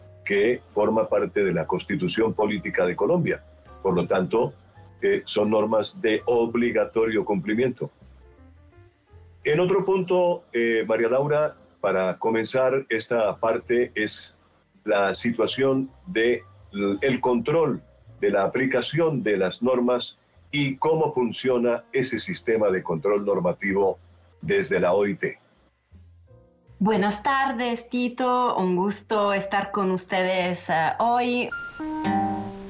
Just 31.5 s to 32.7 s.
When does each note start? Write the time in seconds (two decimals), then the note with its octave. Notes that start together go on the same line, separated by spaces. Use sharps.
31.51 F6
31.80 D#4
32.04 G#2 G3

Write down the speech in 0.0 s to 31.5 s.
que forma parte de la Constitución Política de Colombia. Por lo tanto, eh, son normas de obligatorio cumplimiento. En otro punto, eh, María Laura, para comenzar esta parte es la situación de el control de la aplicación de las normas y cómo funciona ese sistema de control normativo desde la OIT. Buenas tardes, Tito. Un gusto estar con ustedes eh, hoy.